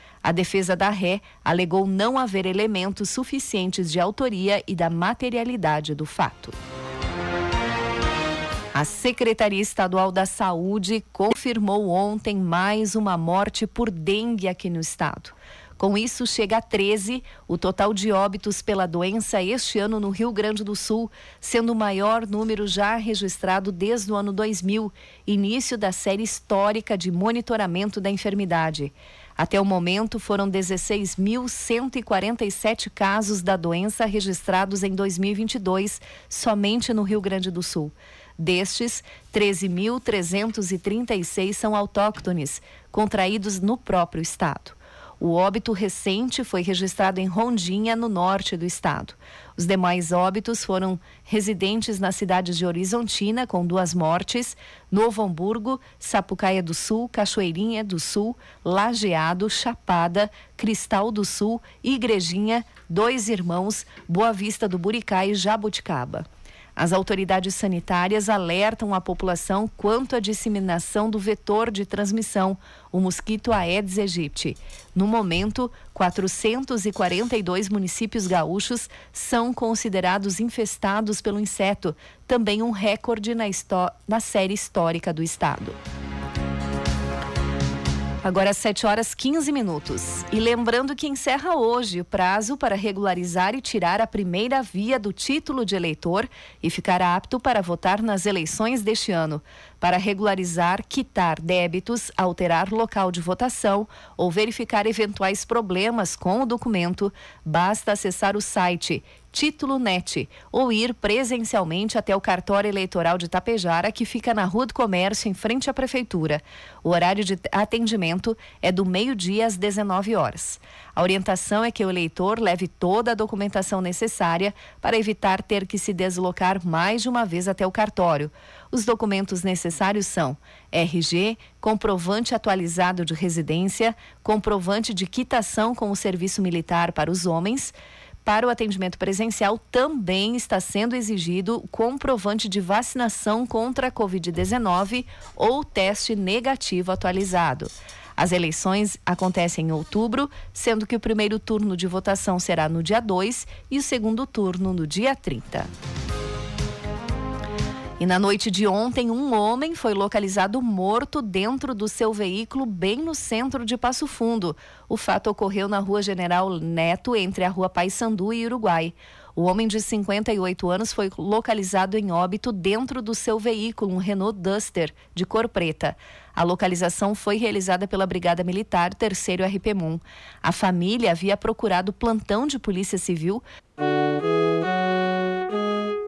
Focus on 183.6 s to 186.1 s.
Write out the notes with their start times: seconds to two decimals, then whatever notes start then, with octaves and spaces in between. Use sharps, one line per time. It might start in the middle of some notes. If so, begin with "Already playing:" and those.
183.80 D3 F#4
184.22 E3 G#4
184.65 F#3 F#4
185.51 G#3 G#4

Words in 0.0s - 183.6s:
A defesa da ré alegou não haver elementos suficientes de autoria e da materialidade do fato. A Secretaria Estadual da Saúde confirmou ontem mais uma morte por dengue aqui no estado. Com isso, chega a 13 o total de óbitos pela doença este ano no Rio Grande do Sul, sendo o maior número já registrado desde o ano 2000, início da série histórica de monitoramento da enfermidade. Até o momento, foram 16.147 casos da doença registrados em 2022, somente no Rio Grande do Sul. Destes, 13.336 são autóctones, contraídos no próprio estado. O óbito recente foi registrado em Rondinha, no norte do estado. Os demais óbitos foram residentes nas cidades de Horizontina, com duas mortes, Novo Hamburgo, Sapucaia do Sul, Cachoeirinha do Sul, Lajeado, Chapada, Cristal do Sul, Igrejinha, Dois Irmãos, Boa Vista do Buricá e Jabuticaba. As autoridades sanitárias alertam a população quanto à disseminação do vetor de transmissão, o mosquito Aedes aegypti. No momento, 442 municípios gaúchos são considerados infestados pelo inseto, também um recorde na, na série histórica do estado. Agora 7 horas 15 minutos. E lembrando que encerra hoje o prazo para regularizar e tirar a primeira via do título de eleitor e ficar apto para votar nas eleições deste ano. Para regularizar, quitar débitos, alterar local de votação ou verificar eventuais problemas com o documento, basta acessar o site Título Net ou ir presencialmente até o cartório eleitoral de Tapejara, que fica na Rua do Comércio, em frente à Prefeitura. O horário de atendimento é do meio-dia às 19 horas. A orientação é que o eleitor leve toda a documentação necessária para evitar ter que se deslocar mais de uma vez até o cartório. Os documentos necessários são RG, comprovante atualizado de residência, comprovante de quitação com o serviço militar para os homens para o atendimento presencial também está sendo exigido comprovante de vacinação contra a Covid-19 ou teste negativo atualizado. As eleições acontecem em outubro, sendo que o primeiro turno de votação será no dia 2 e o segundo turno no dia 30. E na noite de ontem, um homem foi localizado morto dentro do seu veículo, bem no centro de Passo Fundo. O fato ocorreu na rua General Neto, entre a rua Paysandu e Uruguai. O homem de 58 anos foi localizado em óbito dentro do seu veículo, um Renault Duster, de cor preta. A localização foi realizada pela Brigada Militar Terceiro RPMUM. A família havia procurado plantão de Polícia Civil